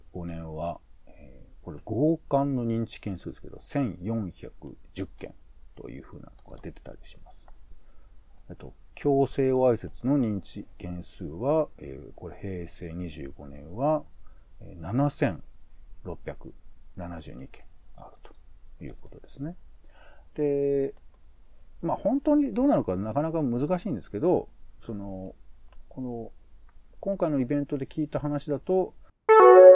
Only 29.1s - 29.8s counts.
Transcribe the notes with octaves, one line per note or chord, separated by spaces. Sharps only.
A4
F#4 B4
C#5